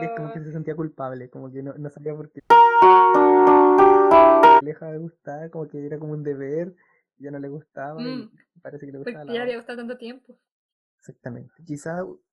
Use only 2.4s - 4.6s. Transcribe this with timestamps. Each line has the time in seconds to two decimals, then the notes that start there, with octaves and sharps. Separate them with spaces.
2.50 A#4
2.82 F#4
3.14 D4
3.47 D4
3.78 G4
4.11 E4
4.43 A#4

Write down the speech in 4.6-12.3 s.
le dejaba de gustar, como que era como un deber, ya no le gustaba, y mm. parece que le gustaba. Porque ya había gustado tanto tiempo. Exactamente. Quizá